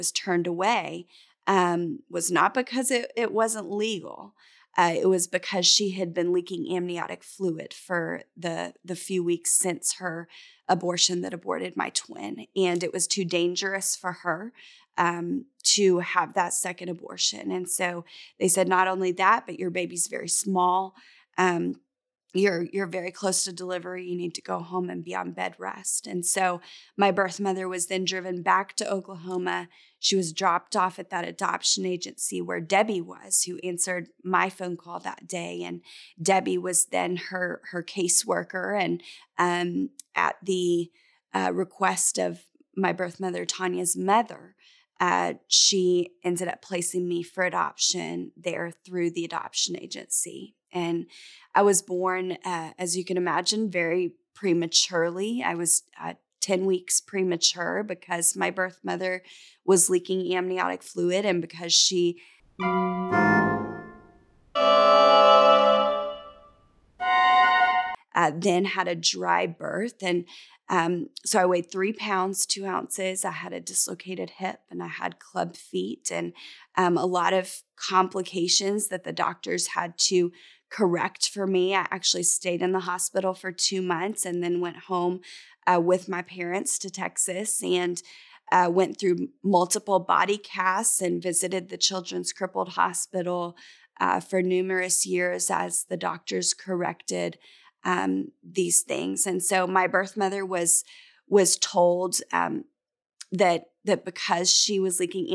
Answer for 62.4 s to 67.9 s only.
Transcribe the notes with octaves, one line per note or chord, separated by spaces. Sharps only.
F#3 F5 B5 D6
A1 G#2 F4
G#3 C4 C#4 D5 E5
F#5 A#5 C6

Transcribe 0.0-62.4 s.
was turned away um, was not because it, it wasn't legal. Uh, it was because she had been leaking amniotic fluid for the the few weeks since her abortion that aborted my twin, and it was too dangerous for her um, to have that second abortion. And so they said, not only that, but your baby's very small. Um, you're you're very close to delivery you need to go home and be on bed rest. And so my birth mother was then driven back to oklahoma. She was dropped off at that adoption agency where debbie was who answered my phone call that day. And debbie was then her her caseworker. And um, at the uh, request of my birth mother tanya's mother uh, she ended up placing me for adoption there through the adoption agency and I was born, uh, as you can imagine, very prematurely. I was uh, 10 weeks premature because my birth mother was leaking amniotic fluid and because she